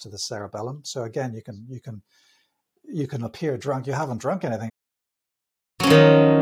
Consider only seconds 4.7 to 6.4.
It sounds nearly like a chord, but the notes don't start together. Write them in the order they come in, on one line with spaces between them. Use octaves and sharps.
F#3 C#4 F3 D#3 D#4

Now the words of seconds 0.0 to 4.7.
to the cerebellum. So again, you can you can you can appear drunk. You haven't drunk anything.